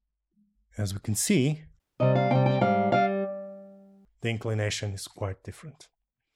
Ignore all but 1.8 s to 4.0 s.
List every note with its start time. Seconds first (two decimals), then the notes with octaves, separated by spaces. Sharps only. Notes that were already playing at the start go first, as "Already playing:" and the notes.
2.00 C3 G3 D#5
2.15 F5
2.30 C3 G3 G5
2.46 G5
2.61 G#2 G3 F5
2.92 G3 F5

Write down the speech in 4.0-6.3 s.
the inclination is quite different.